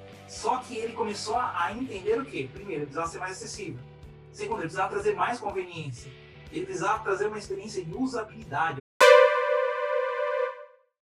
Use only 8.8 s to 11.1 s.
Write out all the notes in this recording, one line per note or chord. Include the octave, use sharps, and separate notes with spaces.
B4 C5 D5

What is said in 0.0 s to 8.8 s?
Só que ele começou a entender o quê? Primeiro, precisava ser mais acessível. Segundo, ele precisava trazer mais conveniência. Ele precisava trazer uma experiência de usabilidade.